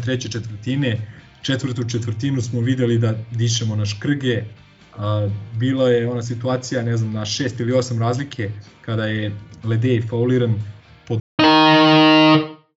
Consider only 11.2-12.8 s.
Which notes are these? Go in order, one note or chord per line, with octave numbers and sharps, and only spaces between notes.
D#4 A#4